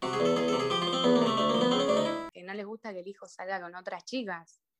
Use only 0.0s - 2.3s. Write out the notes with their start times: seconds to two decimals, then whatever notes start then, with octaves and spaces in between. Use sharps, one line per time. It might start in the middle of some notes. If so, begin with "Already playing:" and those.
0.02 C3 F#4
0.13 G#4
0.20 E2
0.25 A4
0.36 E2 G#4
0.48 C3 A4
0.60 G#4
0.70 F3 G4
0.82 F4
0.87 F3
0.93 C4
1.04 E2 B3
1.16 A#3
1.22 C3 A3
1.37 D2 A3
1.49 F3 A#3
1.61 B3
1.71 C#3 C4
1.80 C#4
1.88 D2 D4
1.97 D#4
2.05 E4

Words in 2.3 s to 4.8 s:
que no les gusta que el hijo salga con otras chicas.